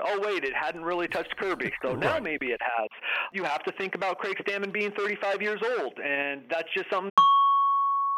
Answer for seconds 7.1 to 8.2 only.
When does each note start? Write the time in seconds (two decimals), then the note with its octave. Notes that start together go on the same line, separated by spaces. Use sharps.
7.18 C#6